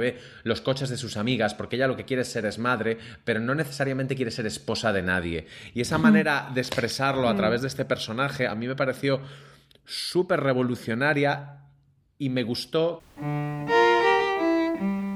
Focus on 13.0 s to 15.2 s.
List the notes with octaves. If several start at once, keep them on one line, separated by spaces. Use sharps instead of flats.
D3
F4 A#4
G4
E4
G3